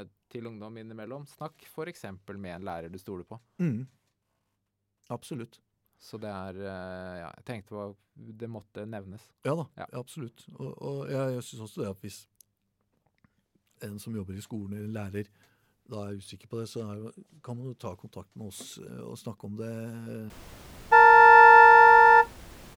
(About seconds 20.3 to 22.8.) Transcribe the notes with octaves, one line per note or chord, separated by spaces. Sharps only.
A#4 A5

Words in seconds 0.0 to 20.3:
til ungdom innimellom. Snakk f.eks. med en lærer du stoler på. Mm. Absolutt. Så det er eh, Ja, jeg tenkte på Det måtte nevnes. Ja da, ja. absolutt. Og, og jeg, jeg syns også det at hvis en som jobber i skolen eller lærer, da er usikker på det, så kan man jo ta kontakt med oss eh, og snakke om det.